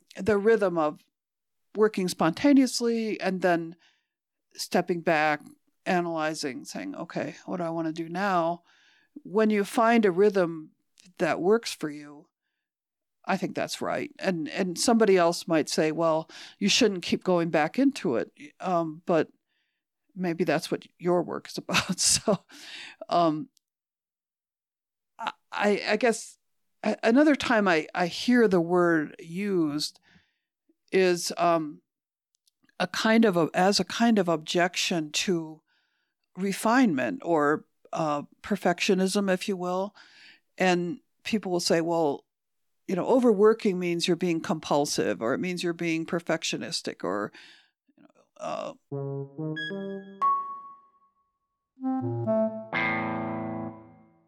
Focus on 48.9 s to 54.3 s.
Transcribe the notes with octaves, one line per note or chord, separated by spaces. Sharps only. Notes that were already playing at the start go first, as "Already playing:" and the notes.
C#3
D#3
G#6
G3
C#6
C4
A#2
A3
E2 A2